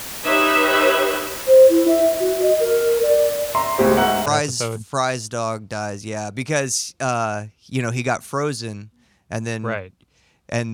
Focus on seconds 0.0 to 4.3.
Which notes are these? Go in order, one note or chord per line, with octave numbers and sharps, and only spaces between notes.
D#4 G4 B4 C#5 E5
C5
E4
E5
F#4
D#5
A#4
D5
E5 A#5 C6
C#2 A2 G#3 G4 C5
G#2 E5 F#5 A#5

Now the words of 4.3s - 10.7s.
Fry's episode. Fry's dog dies. Yeah, because uh, you know he got frozen, and then Right. and